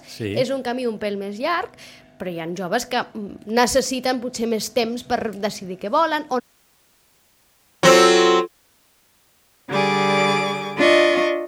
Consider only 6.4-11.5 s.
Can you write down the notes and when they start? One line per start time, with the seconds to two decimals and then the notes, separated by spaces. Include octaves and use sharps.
7.83 F#3 C4 F4 A4
9.69 D3 G3 G#4 D6
10.76 D4 F4 D#5 C#6